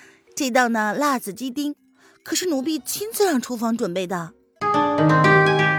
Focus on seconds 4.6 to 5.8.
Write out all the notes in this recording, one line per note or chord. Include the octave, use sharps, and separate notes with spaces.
G#4
D4
D#3
C4
G4
G#5
G4